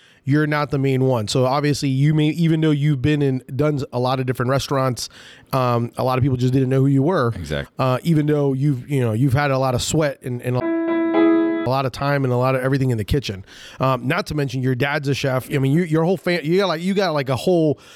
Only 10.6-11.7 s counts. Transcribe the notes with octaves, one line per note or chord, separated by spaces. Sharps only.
E4
E4
E4 G#4